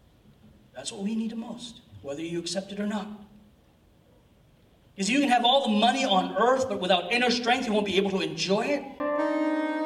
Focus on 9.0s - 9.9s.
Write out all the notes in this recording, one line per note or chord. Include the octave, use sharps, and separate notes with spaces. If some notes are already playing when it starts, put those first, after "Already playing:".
Already playing: C4 D4
D#4